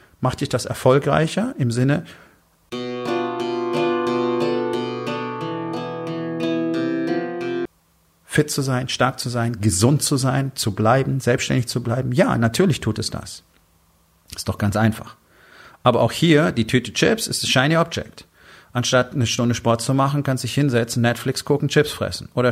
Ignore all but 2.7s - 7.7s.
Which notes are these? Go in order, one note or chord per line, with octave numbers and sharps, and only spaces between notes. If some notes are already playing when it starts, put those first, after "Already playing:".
B2
B3 D4 F4
B2
B3 D4 F4
B2
B3 D4 A4
B2
B3 D4 A4
E3
B3 E4
E3
B3 E4
C3
F3 B3
C3